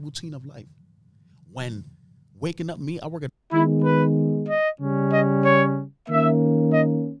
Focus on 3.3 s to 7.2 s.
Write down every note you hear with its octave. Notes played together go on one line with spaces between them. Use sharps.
D#3 G#3 B3 E4
B4
D#5
C#3 G3 C#4
D#5
C#5
D#3 A#3 C#4 E5
D#5